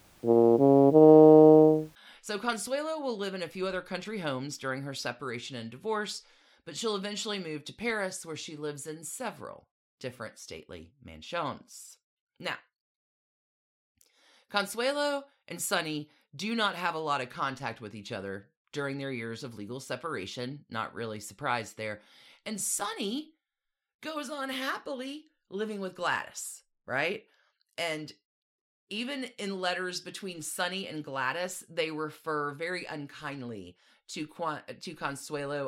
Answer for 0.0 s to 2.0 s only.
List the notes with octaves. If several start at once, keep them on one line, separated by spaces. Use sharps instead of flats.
A#2
C#3
D#3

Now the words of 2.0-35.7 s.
So Consuelo will live in a few other country homes during her separation and divorce, but she'll eventually move to Paris where she lives in several different stately mansions. Now, Consuelo and Sunny do not have a lot of contact with each other during their years of legal separation. Not really surprised there. And Sunny goes on happily living with Gladys, right? And even in letters between Sunny and Gladys, they refer very unkindly to Quan- to Consuelo